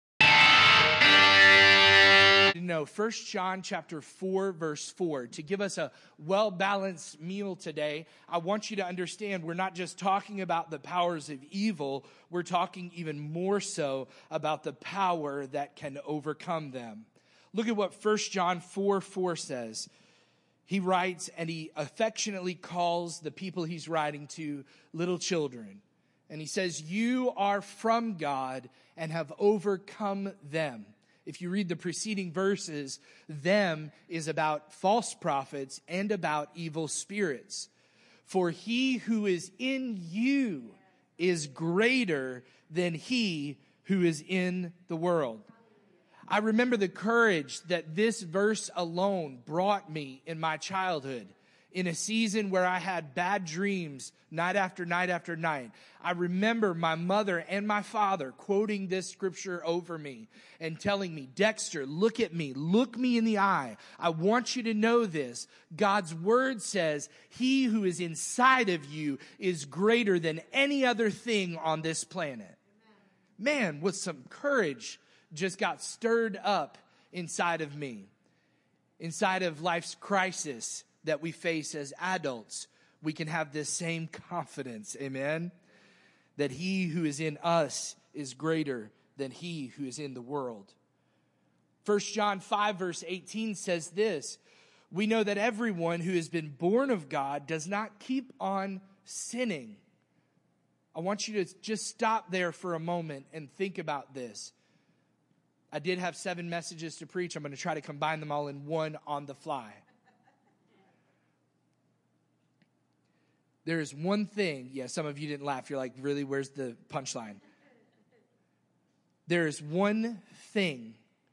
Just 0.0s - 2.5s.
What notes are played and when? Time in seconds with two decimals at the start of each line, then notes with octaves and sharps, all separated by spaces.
0.21 D#3 A4
1.02 G3 D4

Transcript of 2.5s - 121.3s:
to know. 1 John chapter 4 verse 4. To give us a well-balanced meal today, I want you to understand we're not just talking about the powers of evil, we're talking even more so about the power that can overcome them. Look at what 1 John 4 4 says. He writes and he affectionately calls the people he's writing to little children. And he says, You are from God and have overcome them if you read the preceding verses, them is about false prophets and about evil spirits. For he who is in you is greater than he who is in the world. I remember the courage that this verse alone brought me in my childhood in a season where I had bad dreams night after night after night. I remember my mother and my father quoting this scripture over me and telling me, Dexter, look at me, look me in the eye. I want you to know this. God's word says, he who is inside of you is greater than any other thing on this planet. Man, with some courage just got stirred up inside of me, inside of life's crisis that we face as adults, we can have this same confidence. Amen. That he who is in us is greater than he who is in the world. 1 John 5 verse 18 says this, we know that everyone who has been born of God does not keep on sinning. I want you to just stop there for a moment and think about this. I did have seven messages to preach. I'm going to try to combine them all in one on the fly. There is one thing, yeah, some of you didn't laugh. You're like, really, where's the punchline? There is one thing